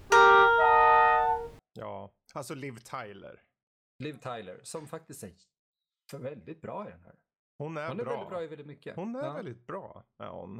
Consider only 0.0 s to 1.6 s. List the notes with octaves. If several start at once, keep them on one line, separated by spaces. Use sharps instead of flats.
G4 A#4
D#5 F#5 A5